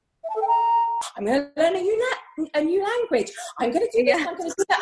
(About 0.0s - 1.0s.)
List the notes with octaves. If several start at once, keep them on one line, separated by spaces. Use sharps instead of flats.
E5
A5
A4
G5
A#5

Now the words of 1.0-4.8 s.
I'm going to learn a new, la- a new language. I'm going to do this. Yeah. I'm going to do that.